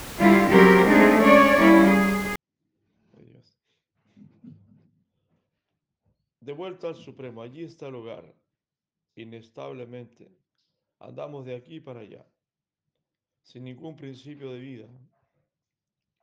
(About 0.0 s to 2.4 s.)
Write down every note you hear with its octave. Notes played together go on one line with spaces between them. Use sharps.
D3 G3 E4 F4
C#3 F#3 G3 C4 G4 A#4
G#3 A3 C4 D4 D#4 G#4
C#4 D4 C#5 D5
G3 A#3 C#4 E4
G#4